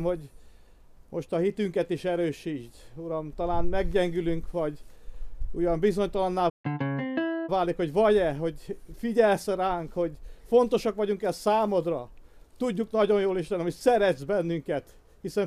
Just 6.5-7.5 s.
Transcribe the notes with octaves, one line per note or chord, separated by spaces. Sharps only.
D3
C#3
C4
E4